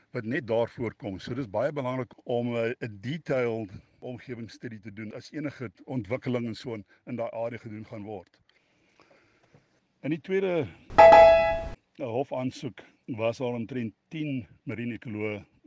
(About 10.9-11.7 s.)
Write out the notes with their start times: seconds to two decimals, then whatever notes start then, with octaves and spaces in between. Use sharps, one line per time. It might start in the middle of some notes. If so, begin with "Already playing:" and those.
10.98 E5 G#5
11.12 E5 G#5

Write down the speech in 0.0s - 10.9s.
wat net daar voorkom. So dis baie belangrik om 'n detailed omgewingsstudie te doen as enige ontwikkeling en so in, in daai area gedoen gaan word. In die tweede